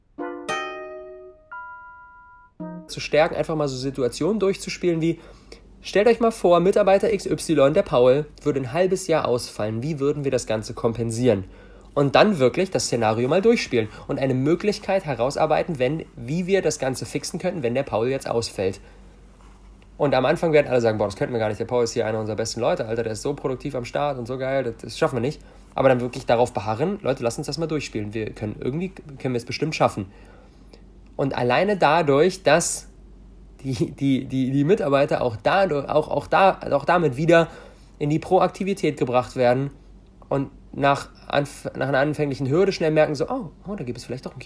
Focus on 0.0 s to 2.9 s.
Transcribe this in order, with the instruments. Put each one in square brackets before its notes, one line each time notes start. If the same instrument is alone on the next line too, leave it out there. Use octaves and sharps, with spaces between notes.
[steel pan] D4 F4 B4
[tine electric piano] F#4 [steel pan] A4 F#5 G5 [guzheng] D#5
[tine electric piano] B5 F6
[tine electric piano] F3 [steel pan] D#4